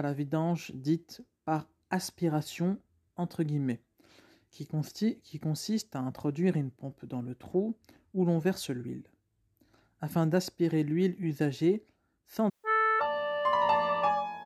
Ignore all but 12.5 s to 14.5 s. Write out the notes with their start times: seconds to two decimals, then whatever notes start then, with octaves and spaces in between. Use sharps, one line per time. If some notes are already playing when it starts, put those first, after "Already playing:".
12.66 A4
13.00 D5 A5
13.45 C6
13.53 B5
13.62 A#5
13.69 A5
14.03 G#5